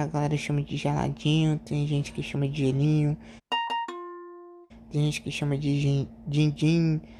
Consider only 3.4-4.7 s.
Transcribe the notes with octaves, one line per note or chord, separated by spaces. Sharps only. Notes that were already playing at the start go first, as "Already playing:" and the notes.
A#5
A#5
F4